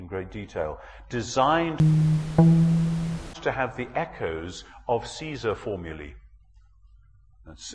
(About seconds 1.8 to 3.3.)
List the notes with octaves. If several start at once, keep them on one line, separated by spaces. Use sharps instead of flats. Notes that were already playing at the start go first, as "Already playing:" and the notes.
Already playing: D#3
E3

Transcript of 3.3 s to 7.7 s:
to have the echoes of Caesar formulae. It's,